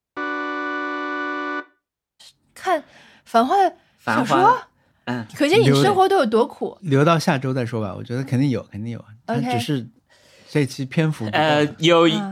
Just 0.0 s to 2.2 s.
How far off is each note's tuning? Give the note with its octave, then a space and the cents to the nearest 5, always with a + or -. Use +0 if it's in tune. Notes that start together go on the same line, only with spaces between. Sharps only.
D4 +0 F#4 +0 B4 +0